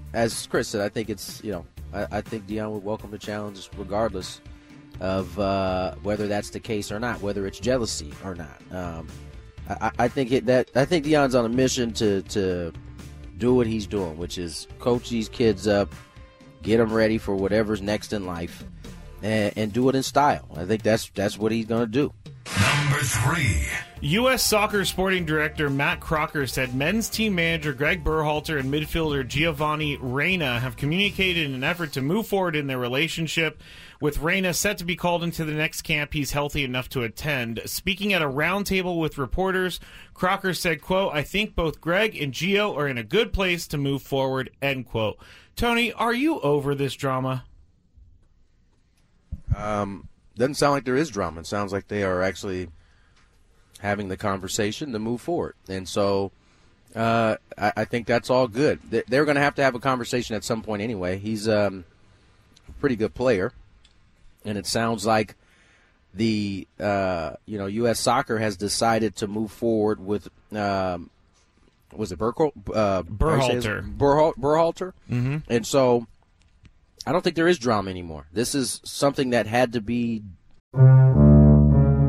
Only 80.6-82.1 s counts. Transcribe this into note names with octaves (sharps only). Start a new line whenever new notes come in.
C3
D2
C#3